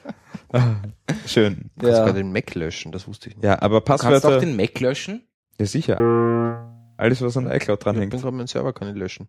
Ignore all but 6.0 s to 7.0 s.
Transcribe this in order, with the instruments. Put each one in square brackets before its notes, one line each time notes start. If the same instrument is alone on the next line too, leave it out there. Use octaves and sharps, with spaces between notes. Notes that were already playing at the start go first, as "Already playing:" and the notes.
Already playing: [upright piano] A#2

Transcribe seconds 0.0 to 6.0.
Schön. Du kannst Ja. den Mac löschen, das wusste ich nicht. Ja, aber Du kannst auch Passwörter. den Mac löschen? Ja, sicher.